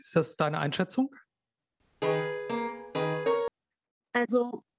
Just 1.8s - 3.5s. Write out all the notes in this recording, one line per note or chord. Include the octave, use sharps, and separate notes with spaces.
D#3 G#4 B4
A#3
D#3 G#4 B4
A#4 C#5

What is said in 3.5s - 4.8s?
Also